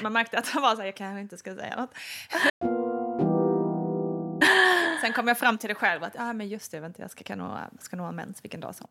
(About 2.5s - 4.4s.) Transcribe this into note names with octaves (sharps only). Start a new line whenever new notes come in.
A#3 B3 F4 F5
E3 G3 B3 D#4 G4